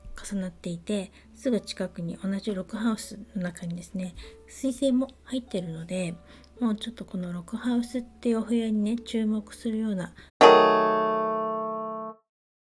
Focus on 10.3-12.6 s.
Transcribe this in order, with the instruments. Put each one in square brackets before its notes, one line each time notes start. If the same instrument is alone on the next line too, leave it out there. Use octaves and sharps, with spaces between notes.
[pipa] D#3 F#3 A3 G#4